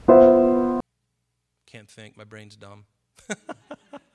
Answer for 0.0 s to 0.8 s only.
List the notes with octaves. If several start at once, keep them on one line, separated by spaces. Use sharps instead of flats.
B3 F4 C5 E5